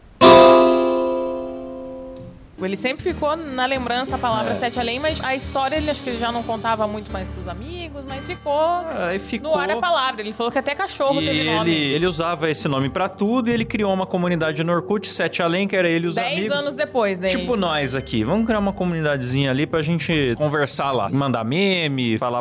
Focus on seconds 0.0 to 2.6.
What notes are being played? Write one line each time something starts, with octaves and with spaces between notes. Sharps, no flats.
C4 E4 F4 G4 G#4